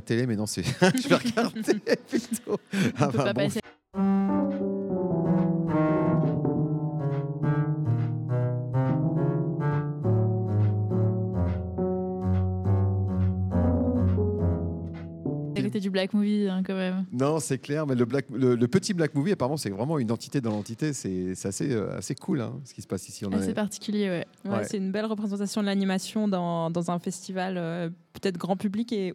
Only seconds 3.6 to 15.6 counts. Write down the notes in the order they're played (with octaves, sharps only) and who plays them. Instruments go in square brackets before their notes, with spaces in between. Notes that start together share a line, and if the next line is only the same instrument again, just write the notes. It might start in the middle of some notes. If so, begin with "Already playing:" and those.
[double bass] G3
[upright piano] D4
C#4
G3
F#3
F3
E3
[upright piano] E3 [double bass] F#3
[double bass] D#3
[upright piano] F#3
F3
E3
D#3
D3
D#3
D3
D#3
[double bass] C#3
[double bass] D3 [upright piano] D#3
[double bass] A#2
B2
C3
[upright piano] D#3
E3
[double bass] C#3 [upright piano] F3
[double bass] D3
[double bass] A2 [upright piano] F#3
[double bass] G#2
[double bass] A2 [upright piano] F#3
[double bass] F2
[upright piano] F#3
[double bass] F#2
[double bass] G2 [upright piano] F#3
[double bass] F#2
[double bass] F2 [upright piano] A#3
[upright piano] C4
B3
C#4
B3
[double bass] F#2 [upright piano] A#3
[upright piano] G#3
[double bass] F2 [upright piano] E3
[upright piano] D3